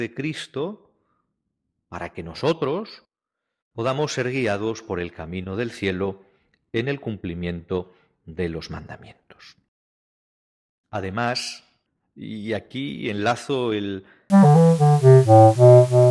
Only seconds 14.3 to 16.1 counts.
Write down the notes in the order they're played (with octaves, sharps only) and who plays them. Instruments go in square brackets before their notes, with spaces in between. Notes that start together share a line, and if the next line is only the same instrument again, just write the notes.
[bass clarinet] G3
D3
E3
D3
C3
A2
B2
B2